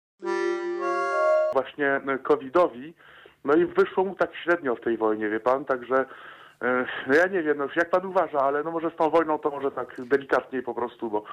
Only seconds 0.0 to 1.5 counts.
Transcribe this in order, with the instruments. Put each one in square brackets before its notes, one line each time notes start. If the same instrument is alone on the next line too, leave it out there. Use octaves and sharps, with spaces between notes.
[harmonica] G3 [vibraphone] F4 G4
[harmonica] C#5 F5
[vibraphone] D#5